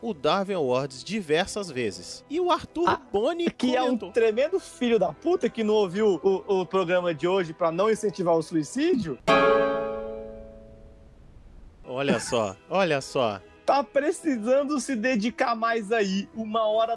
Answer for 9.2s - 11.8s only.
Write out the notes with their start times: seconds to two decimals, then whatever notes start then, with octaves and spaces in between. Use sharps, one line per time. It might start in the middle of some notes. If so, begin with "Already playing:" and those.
9.28 A3 C#4 G#4 G5 G#5